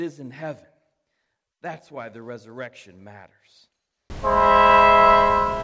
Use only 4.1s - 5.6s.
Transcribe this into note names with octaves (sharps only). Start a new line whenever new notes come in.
G#3 C5 E5 B5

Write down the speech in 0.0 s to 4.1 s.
is in heaven. That's why the resurrection matters.